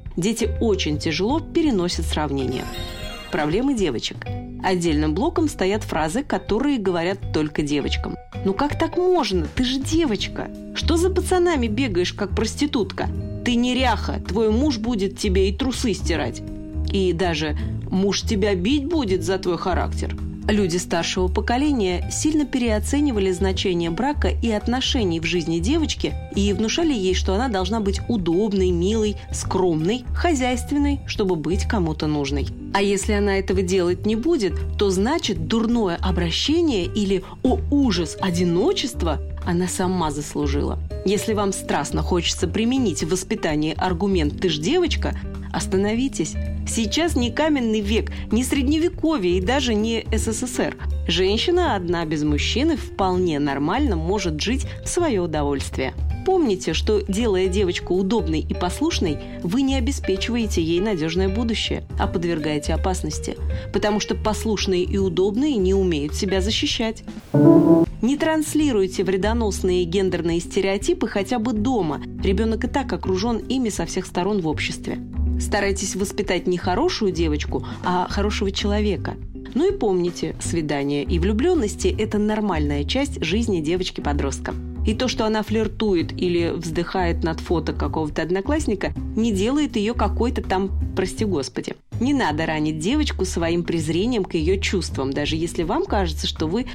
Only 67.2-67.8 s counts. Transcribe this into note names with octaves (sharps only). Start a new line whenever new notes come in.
D3 D4
E3 E4
F3 F4
E3 E4